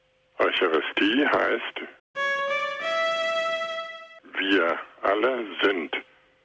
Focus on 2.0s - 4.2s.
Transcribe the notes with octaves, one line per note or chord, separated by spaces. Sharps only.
C#5
D5
E5